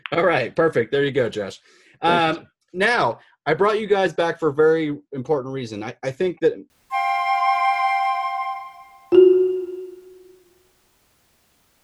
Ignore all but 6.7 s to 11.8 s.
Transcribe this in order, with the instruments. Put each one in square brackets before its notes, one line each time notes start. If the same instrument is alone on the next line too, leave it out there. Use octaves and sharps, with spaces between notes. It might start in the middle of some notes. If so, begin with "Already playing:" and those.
[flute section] F5 G5 C6
[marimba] F4 F#4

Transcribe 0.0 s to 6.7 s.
All right, perfect. There you go, Josh. Um, now, I brought you guys back for a very important reason. I, I think that